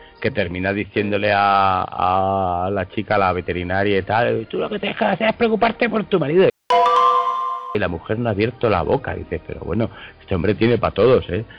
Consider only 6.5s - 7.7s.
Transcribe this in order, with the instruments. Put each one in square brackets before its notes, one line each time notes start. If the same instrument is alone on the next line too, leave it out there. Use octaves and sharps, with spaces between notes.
[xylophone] B4 F5 B5
D6
C6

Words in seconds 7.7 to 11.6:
Y la mujer no ha abierto la boca. Dice, pero bueno, este hombre tiene para todos, ¿eh?